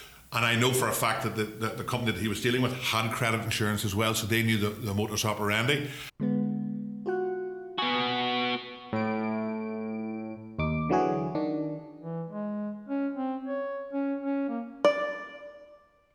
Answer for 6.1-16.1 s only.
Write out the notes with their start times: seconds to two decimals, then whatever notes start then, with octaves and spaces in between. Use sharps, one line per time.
6.20 D3 G#3 B3
7.06 F4 F#4 F#5
7.78 B3 F#4 G#5 D#6
8.93 A2 D7
10.59 D#2 D#4 D6
10.89 D3 E3 F#3 E4 F#4 G#4
11.35 D#3 D4
12.01 E3
12.30 G#3
12.89 C#4
13.17 C4
13.48 C#5
13.93 C#4
14.21 C#4
14.49 A#3
14.85 D5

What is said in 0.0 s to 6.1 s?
And I know for a fact that the, the, the, company that he was dealing with had credit insurance as well, so they knew the, the modus operandi.